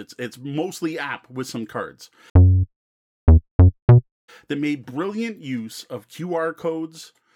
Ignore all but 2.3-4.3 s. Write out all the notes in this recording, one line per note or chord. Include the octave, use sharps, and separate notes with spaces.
F#2
E2
F#2
B2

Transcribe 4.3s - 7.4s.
that made brilliant use of QR codes